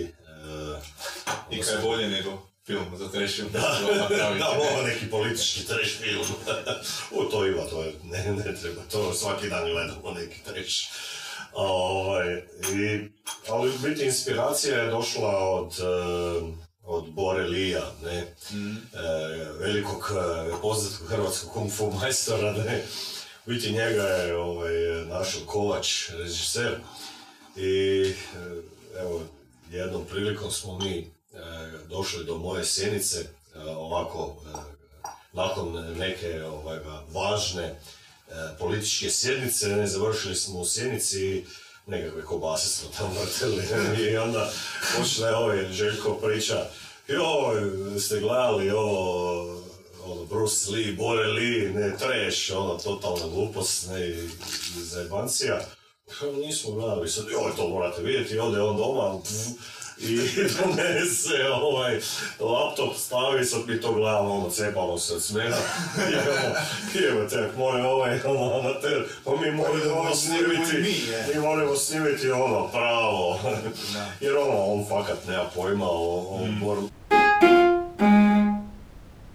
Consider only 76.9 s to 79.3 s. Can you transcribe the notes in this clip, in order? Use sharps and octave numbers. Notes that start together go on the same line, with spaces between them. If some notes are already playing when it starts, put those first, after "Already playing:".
G#4
F4
G#3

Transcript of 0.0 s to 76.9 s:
E, I kaj je bolje nego film za trešio. da, ovo neki politički trash film. u, to ima, to je, ne, ne treba, to svaki dan gledamo neki trash. Ovaj, i, ali u biti inspiracija je došla od, od Bore Lija, ne, eh, velikog eh, poznatog hrvatskog kung fu majstora, ne, u biti njega je ovaj, našao Kovač, režiser, i eh, evo, jednom prilikom smo mi došli do moje sjenice, ovako, nakon neke ovoga, važne političke sjednice, ne, završili smo u sjenici i nekakve kobase smo tamo vrtili i onda počne ovaj Željko priča joj, ste gledali ovo ono, Bruce Lee, Bore Lee, ne, trash, ono, totalna glupost, ne, zajebancija. Nismo gledali, sad, joj, to morate vidjeti, ode on doma, pf, i donese ovaj laptop, stavi, sad mi to gledamo, ono, cepamo se od smjena. Jebo te, mora ovaj, ono, amater, pa mi moramo snimiti, mi, moramo snimiti ono, pravo. Jer ono, on fakat nema pojma o, o bor,